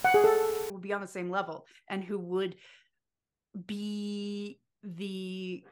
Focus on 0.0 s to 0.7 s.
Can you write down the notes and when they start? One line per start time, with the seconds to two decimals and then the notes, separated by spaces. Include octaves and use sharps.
0.05 F#5
0.14 G#4
0.24 A4